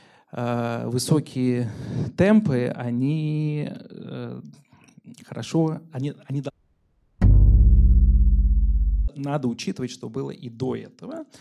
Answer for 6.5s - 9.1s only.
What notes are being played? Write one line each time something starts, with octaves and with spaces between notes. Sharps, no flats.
G1 C2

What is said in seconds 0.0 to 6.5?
э, высокие темпы, они э, хорошо, они, они